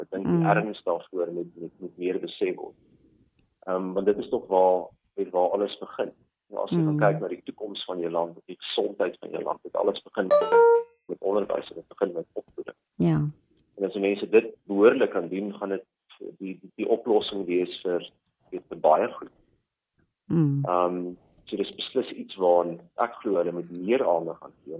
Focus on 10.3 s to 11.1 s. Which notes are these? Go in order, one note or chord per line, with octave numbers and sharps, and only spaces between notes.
D5
A4
A#4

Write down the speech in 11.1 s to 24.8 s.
met onderwys en dit begin met opvoeding. Ja. En as mense dit behoorlik kan doen, gaan dit die die, die oplossing wees vir weet vir baie goed. Mm. Ehm um, so dis beslis iets waaraan ek glo hulle moet meer aandag aan gee,